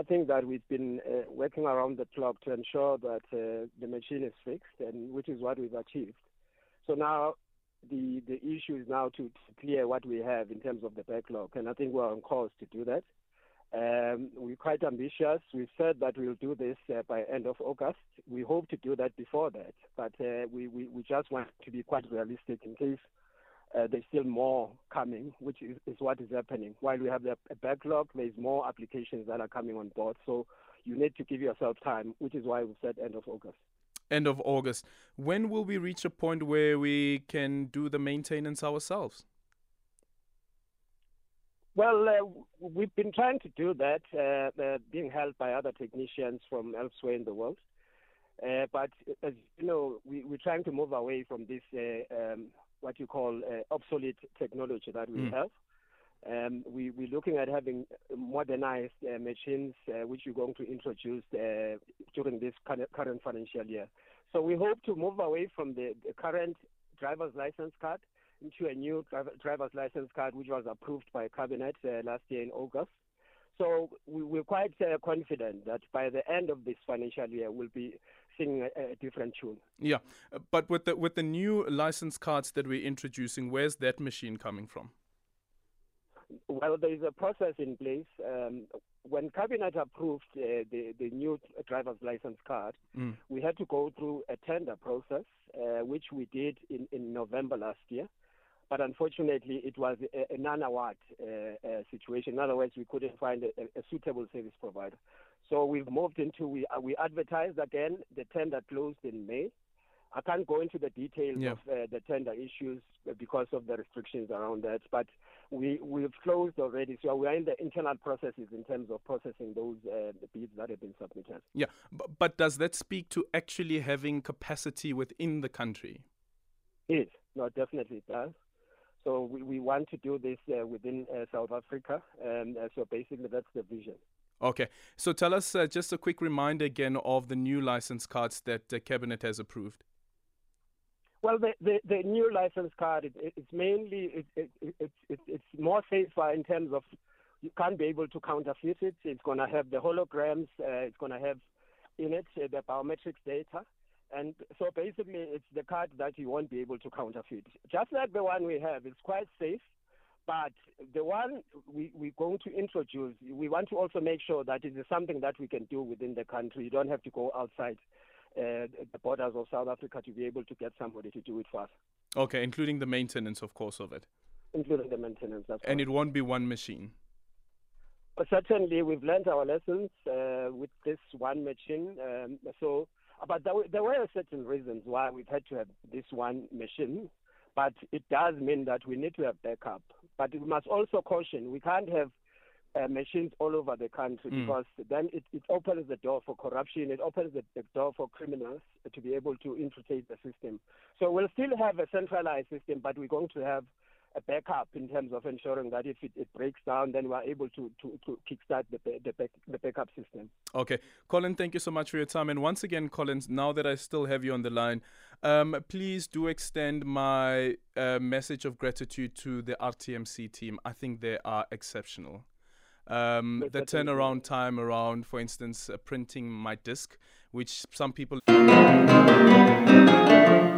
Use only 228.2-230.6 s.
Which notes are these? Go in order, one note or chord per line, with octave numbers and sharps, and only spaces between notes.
A#2 F4
F3 G#3 B3
C3
D#3 G#3 C4
A#2 G4
G3 B3
A#2
G3 C4 D#4
F3 G#4
A3 D4
F3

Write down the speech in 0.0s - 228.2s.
think that we've been uh, working around the clock to ensure that uh, the machine is fixed, and which is what we've achieved. So now the the issue is now to, to clear what we have in terms of the backlog, and I think we're on course to do that. Um, we're quite ambitious. We said that we'll do this uh, by end of August. We hope to do that before that, but uh, we, we we just want to be quite realistic in case uh, there's still more coming, which is, is, what is happening. While we have the, a backlog, there's more applications that are coming on board. So you need to give yourself time, which is why we said end of August. End of August. When will we reach a point where we can do the maintenance ourselves? Well, uh, we've been trying to do that, uh, uh, being helped by other technicians from elsewhere in the world. Uh, but as you know, we, are trying to move away from this uh, um, what you call uh, obsolete technology that we mm. have. Um, we, we're looking at having modernized uh, machines, uh, which we're going to introduce uh, during this current financial year. So we hope to move away from the, the current driver's license card into a new driver's license card, which was approved by cabinet uh, last year in August. So we, are quite uh, confident that by the end of this financial year, we'll be a, a, different tune. Yeah, but with the with the new license cards that we're introducing, where's that machine coming from? Well, there is a process in place. Um, when cabinet approved uh, the the new driver's license card, mm. we had to go through a tender process, uh, which we did in in November last year. But unfortunately, it was a, a non-award uh, uh, situation. In other words, we couldn't find a, a, suitable service provider. So we've moved into we uh, we advertised again. The tender closed in May. I can't go into the details yeah. of uh, the tender issues because of the restrictions around that, but we we've closed already. So we are in the internal processes in terms of processing those uh, bids that have been submitted. Yeah, but, but does that speak to actually having capacity within the country? Yes, no, definitely it does. So we, we want to do this uh, within uh, South Africa. And uh, so basically, that's the vision. Okay. So tell us uh, just a quick reminder again of the new license cards that the Cabinet has approved. Well, the, the, the new license card, it, it's mainly, it, it, it, it's more safer in terms of you can't be able to counterfeit it. It's going to have the holograms. Uh, it's going to have in it the biometrics data. And so basically, it's the card that you won't be able to counterfeit. Just like the one we have, it's quite safe. But the one we, we're going to introduce, we want to also make sure that it is something that we can do within the country. You don't have to go outside uh, the borders of South Africa to be able to get somebody to do it for us. Okay, including the maintenance, of course, of it. Including the maintenance, that's And it won't be one machine. But certainly, we've learned our lessons uh, with this one machine. Um, so but there, there were certain reasons why we've had to have this one machine. But it does mean that we need to have backup. But we must also caution we can't have uh, machines all over the country mm. because then it, it opens the door for corruption. It opens the, the, door for criminals to be able to infiltrate the system. So we'll still have a centralized system, but we're going to have a backup in terms of ensuring that if it, it breaks down, then we're able to, to, to kickstart the, the, back, the backup system. Okay. Collen, thank you so much for your time. And once again, Collen, now that I still have you on the line, um, please do extend my uh, message of gratitude to the RTMC team. I think they are exceptional. Um, the turnaround time around, for instance, uh, printing my disc, which some people